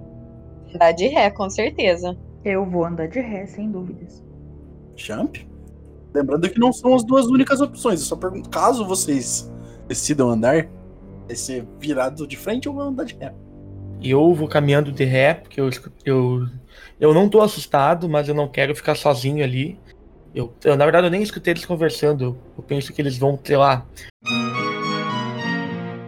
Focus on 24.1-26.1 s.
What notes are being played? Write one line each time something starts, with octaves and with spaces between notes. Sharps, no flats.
B2 A#3 D#6
D#3 G#3 B3 C#6
D#3 G#3 B3 C#6
B2 A#3 B5
C#3 F3 A#3 A#5
A#2 F3 A#3